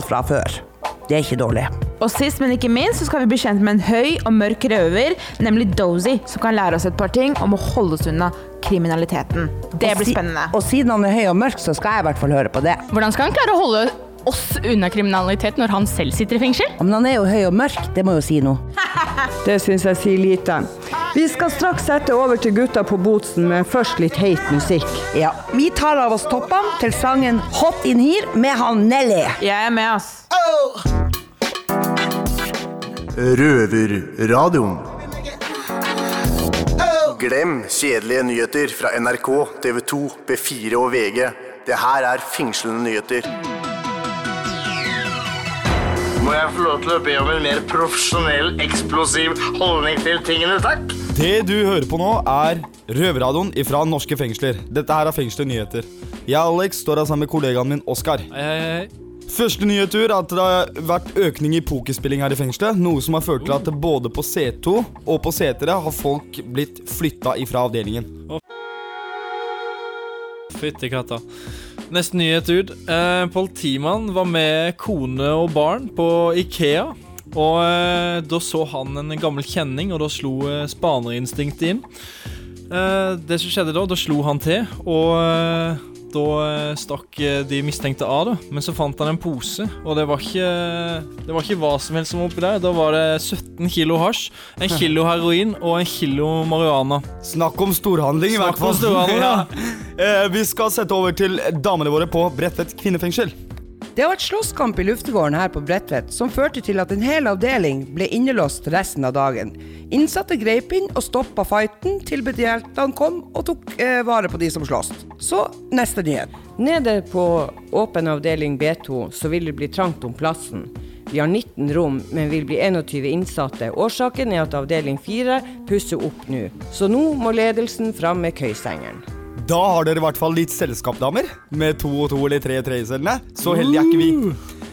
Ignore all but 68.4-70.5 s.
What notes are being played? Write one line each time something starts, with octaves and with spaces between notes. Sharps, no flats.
F#4 G#4 A#4